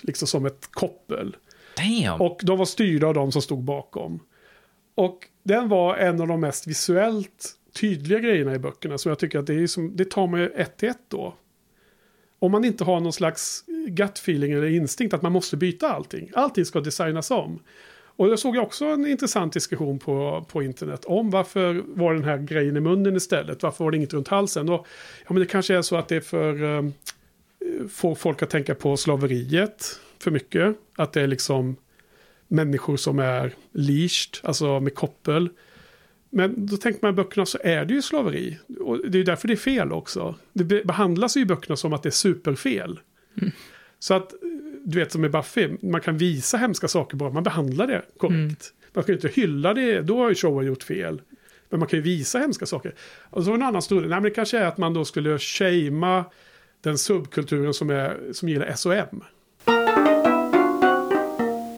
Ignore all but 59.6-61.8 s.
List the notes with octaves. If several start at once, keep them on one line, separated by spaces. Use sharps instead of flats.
A#3 A#4 A#5
A4 A5
D4 G4
D#4 D#5
B3 E4 E5
D4 F4 F#4 F5
C4 F#4 F#5
D#4 G4
A#3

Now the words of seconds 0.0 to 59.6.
liksom som ett koppel. Damn! Och de var styrda av de som stod bakom. Och den var en av de mest visuellt tydliga grejerna i böckerna. Så jag tycker att det, är som, det tar mig ett till ett då. Om man inte har någon slags gut feeling eller instinkt att man måste byta allting. Allting ska designas om. Och jag såg också en intressant diskussion på, på internet om varför var den här grejen i munnen istället. Varför var det inget runt halsen? Och, ja, men det kanske är så att det är för Eh, få folk att tänka på slaveriet för mycket. Att det är liksom människor som är leashed, alltså med koppel. Men då tänker man i böckerna så är det ju slaveri. Och det är därför det är fel också. Det behandlas ju i böckerna som att det är superfel. Mm. Så att, du vet som i Buffy, man kan visa hemska saker bara man behandlar det korrekt. Mm. Man kan ju inte hylla det, då har ju showen gjort fel. Men man kan ju visa hemska saker. Och så en annan studie, nej men det kanske är att man då skulle shamea den subkulturen som, är, som gillar SOM.